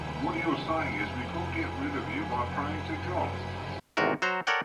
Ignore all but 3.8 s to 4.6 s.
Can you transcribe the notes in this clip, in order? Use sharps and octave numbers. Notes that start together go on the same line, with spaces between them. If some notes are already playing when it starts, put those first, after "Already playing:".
G#1 E2 C3 F#4 A#4
F#3 F#4 C5 A#5
A4 A#4 C#5 D5 F#5 G5